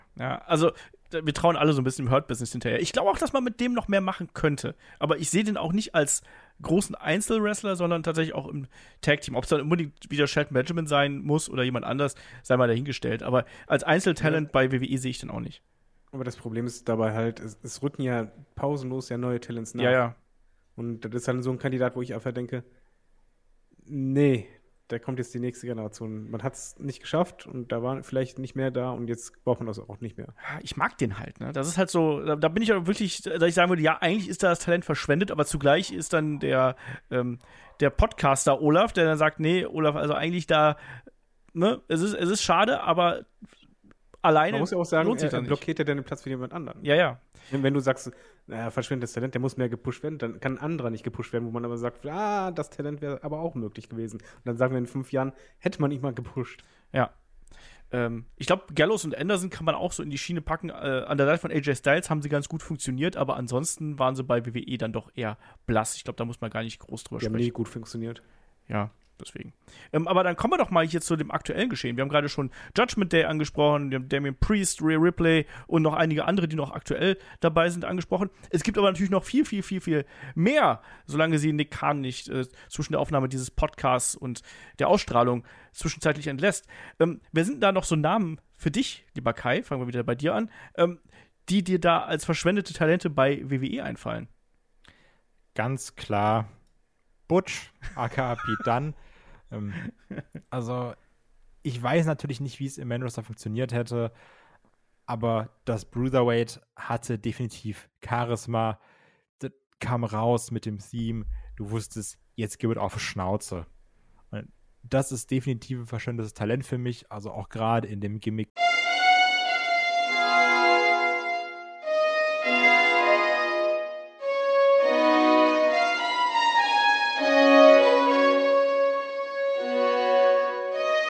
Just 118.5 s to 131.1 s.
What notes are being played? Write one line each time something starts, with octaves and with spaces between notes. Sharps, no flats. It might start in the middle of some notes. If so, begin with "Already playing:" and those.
F5
F#5
F5
B3 F4 G#4
D#5
B3 F4 G#4 F5
D#5
C#5
B3 D#4 F#4 D#5
D#5
F5
B5
A#5
G#5
C#4 F#4 D#5
B4
C#5
C#5
C#5
B3 F#4
D#5